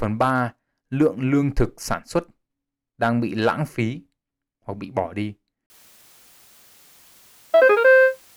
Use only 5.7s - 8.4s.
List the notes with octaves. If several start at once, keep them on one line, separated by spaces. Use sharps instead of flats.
E5
C5
G#4
A#4
C5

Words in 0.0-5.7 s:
phần 3 lượng lương thực sản xuất đang bị lãng phí hoặc bị bỏ đi.